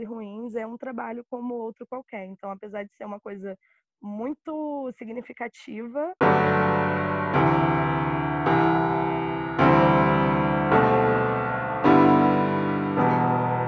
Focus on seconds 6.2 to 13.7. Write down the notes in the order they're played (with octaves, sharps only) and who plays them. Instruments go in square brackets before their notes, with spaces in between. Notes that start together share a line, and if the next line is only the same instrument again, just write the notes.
[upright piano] G1 G2 F#3 A3 D4
D2 C3 E3
C2 C3 E3
D2 C3 E3 G3 C4
B1 B2 A3 C4
G2 D3 G3 B3 E4
E1 E2 B2